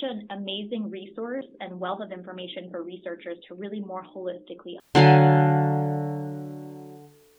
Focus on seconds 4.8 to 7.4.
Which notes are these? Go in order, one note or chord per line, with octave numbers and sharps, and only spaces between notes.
D3 F#3 F5 G#5